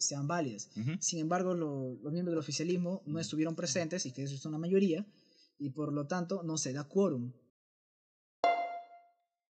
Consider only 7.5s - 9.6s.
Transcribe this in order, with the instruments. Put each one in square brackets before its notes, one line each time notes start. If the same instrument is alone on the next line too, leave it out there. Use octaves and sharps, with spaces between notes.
[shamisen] F5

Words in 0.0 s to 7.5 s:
sean válidas. Sin embargo, los miembros del oficialismo no estuvieron presentes y que eso es una mayoría y por lo tanto no se da quórum.